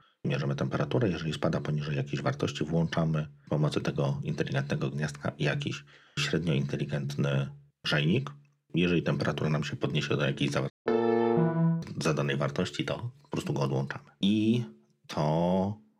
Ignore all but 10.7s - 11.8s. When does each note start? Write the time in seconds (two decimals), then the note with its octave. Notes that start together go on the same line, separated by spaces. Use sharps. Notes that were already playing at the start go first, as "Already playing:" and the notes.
10.88 A#2 A4
11.37 E3